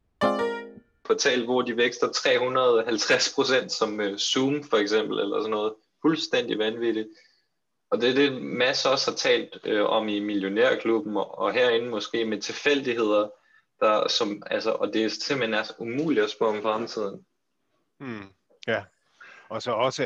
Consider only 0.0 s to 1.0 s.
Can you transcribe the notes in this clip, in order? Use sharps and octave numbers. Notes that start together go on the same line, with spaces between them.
G#3 C4 F4 D5
A#4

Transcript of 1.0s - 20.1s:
portal, hvor de vækster 350 procent, som øh, Zoom for eksempel, eller sådan noget. Fuldstændig vanvittigt. Og det er det, Mads også har talt øh, om i Millionærklubben, og, og herinde måske med tilfældigheder, der, som, altså, og det er simpelthen altså umuligt at spå om fremtiden. Mm. ja, og så også,